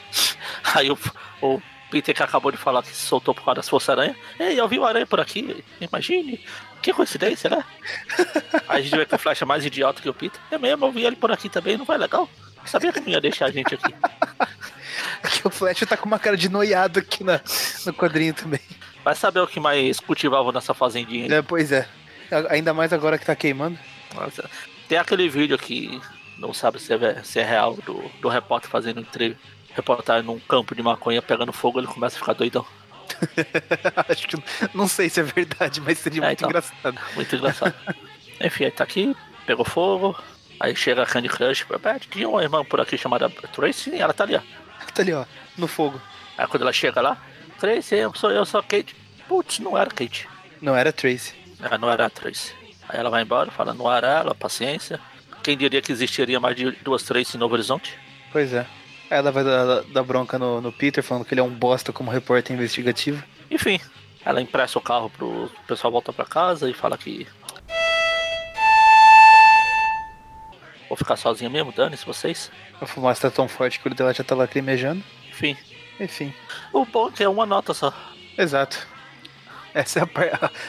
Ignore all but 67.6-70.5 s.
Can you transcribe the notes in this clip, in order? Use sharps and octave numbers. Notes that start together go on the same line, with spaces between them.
E5
A5